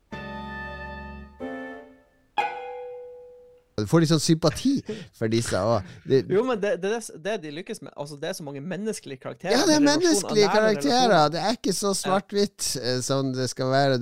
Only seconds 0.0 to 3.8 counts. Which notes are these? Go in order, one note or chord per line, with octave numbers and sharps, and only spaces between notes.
C#2 F#3 G#3 B3 D5 D#5 A5
C#3 C4 A4 D5
B4 F5 G5 G#5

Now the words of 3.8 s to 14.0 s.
Du får litt sånn sympati for disse òg. Jo, men det, det, det de lykkes med. Altså, det er så mange menneskelige karakterer. Ja, det er menneskelige karakterer. Det er ikke så svart-hvitt eh, som det skal være.